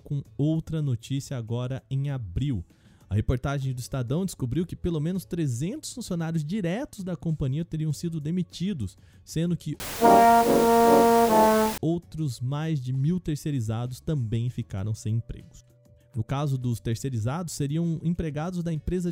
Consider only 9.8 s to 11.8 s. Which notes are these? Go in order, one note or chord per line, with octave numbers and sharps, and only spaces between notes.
F#2 D#3 G3 A#3
E2 C#3 F#3 A#3
F#2 D3 F#3
G#2 F3 A3